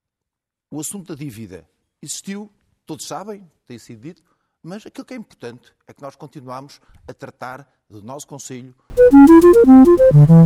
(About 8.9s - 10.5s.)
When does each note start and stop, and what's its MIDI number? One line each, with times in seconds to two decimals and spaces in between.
8.98 9.07 71
9.12 9.25 61
9.28 9.39 64
9.42 9.51 65
9.54 9.64 70
9.66 9.83 60
9.86 9.95 65
9.99 10.09 72
10.13 10.24 50
10.28 10.42 52